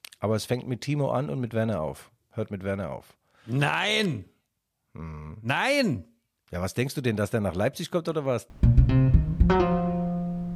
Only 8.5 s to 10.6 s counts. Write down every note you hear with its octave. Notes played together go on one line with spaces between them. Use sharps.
A#2
C#3
C3
D#3
F3
F#3
F3